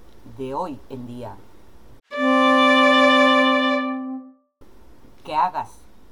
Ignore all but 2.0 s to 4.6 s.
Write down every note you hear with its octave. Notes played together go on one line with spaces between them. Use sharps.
C4 D5